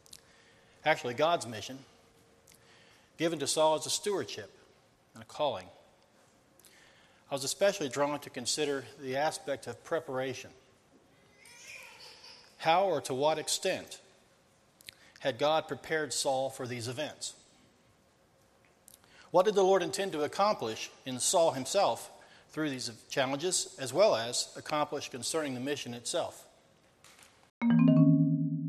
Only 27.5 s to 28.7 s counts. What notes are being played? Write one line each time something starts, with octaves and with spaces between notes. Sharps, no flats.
A#3
E3
C4
D#3
C#4